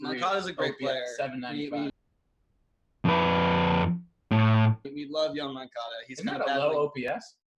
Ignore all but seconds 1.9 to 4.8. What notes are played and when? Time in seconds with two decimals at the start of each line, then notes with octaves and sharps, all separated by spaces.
3.05 F2 B4
4.31 A2